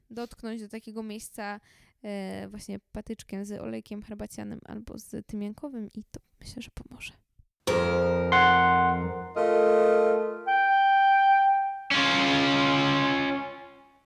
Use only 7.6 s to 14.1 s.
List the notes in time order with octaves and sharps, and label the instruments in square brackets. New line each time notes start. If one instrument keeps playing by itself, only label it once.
[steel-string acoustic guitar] F2 F3 A#4
[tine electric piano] F#5 C6
[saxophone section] A3 F4 A#4 D#5
[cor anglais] G5
[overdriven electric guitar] C#4 F4